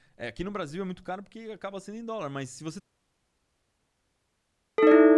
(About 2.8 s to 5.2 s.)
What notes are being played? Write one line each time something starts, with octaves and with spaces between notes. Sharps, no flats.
D#4 E4 A4 D5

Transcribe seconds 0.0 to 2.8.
é, aqui no Brasil é muito caro porque acaba sendo em dólar, mas se você